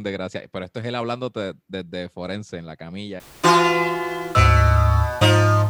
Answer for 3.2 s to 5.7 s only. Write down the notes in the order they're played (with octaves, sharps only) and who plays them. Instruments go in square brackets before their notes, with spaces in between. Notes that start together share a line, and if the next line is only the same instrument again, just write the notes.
[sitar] E3 F4 F#4
[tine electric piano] D2 G#2 E6 [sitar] B2
[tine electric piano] G#2 [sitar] F3 D#4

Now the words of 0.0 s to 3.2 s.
de Gracias, pero esto es él hablándote desde forense en la camilla